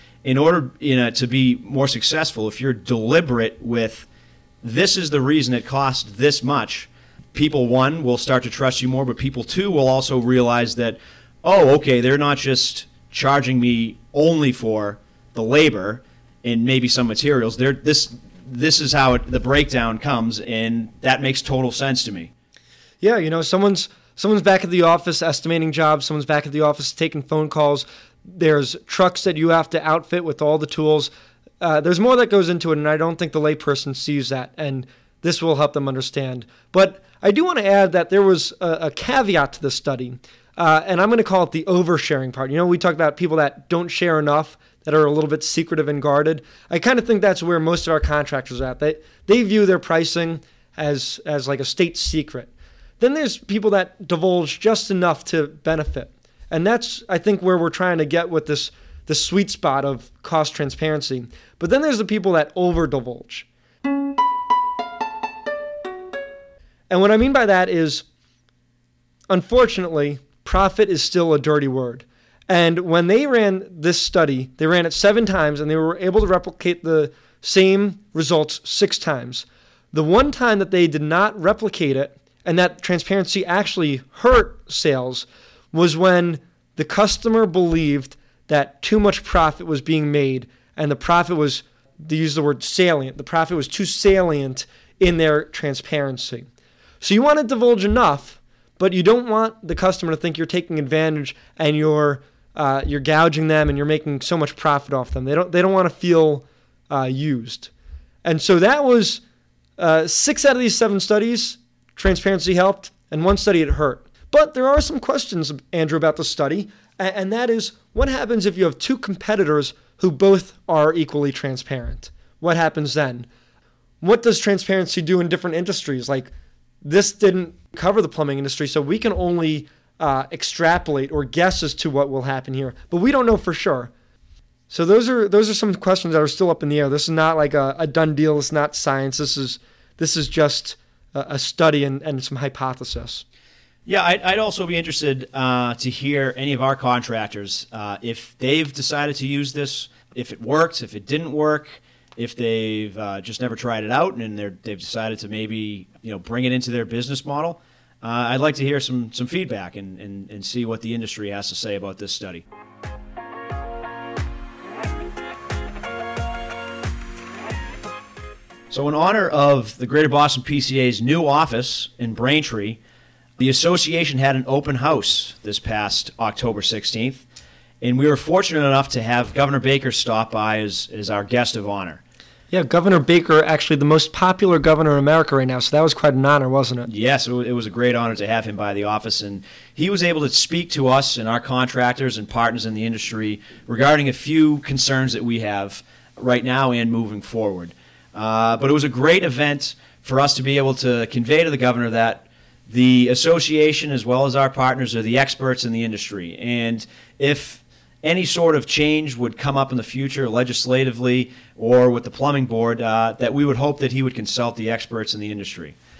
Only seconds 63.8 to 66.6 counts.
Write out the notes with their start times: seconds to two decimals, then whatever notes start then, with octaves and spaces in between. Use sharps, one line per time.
63.84 C#4
64.18 B5
64.50 B5
64.79 F5
65.01 A5
65.23 A5
65.46 D5
65.85 F#4
66.13 C#5